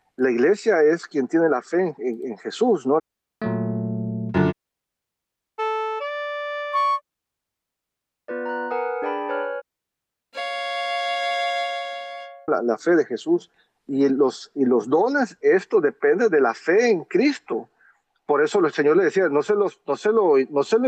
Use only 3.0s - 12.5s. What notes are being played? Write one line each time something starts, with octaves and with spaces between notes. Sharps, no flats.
A#2 F#3 A3
F#2 A#2 D3
A4
D5
C#6
B3 F4 B4 D5
A#5 F#6
A#4 B4 F#5 G#5 D#6
D4 G#4 D5 G5 A5 B5
B4 C#5 G#5 F6
C#5 F5